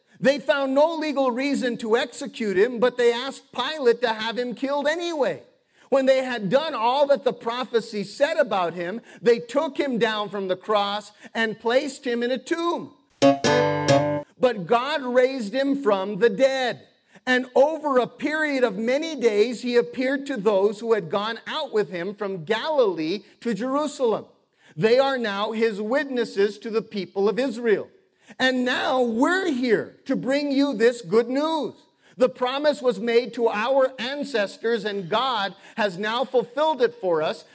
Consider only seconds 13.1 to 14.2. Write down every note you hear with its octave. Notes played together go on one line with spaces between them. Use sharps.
C#3 C#4
G2 D3 G3 B3
C#3 C#4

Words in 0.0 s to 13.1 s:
They found no legal reason to execute him, but they asked Pilate to have him killed anyway. When they had done all that the prophecy said about him, they took him down from the cross and placed him in a tomb.